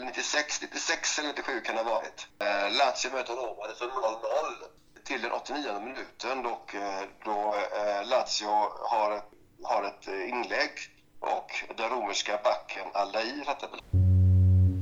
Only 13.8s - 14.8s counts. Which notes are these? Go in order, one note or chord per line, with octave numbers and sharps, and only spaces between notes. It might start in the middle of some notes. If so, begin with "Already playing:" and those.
F#2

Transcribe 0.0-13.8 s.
96? 96 eller 97 kan det ha varit. Eh, Lazio möter Roma. Det står 0-0 till den 89 minuten och eh, då eh, Lazio har, har ett eh, inlägg och den romerska backen Aldair, hette väl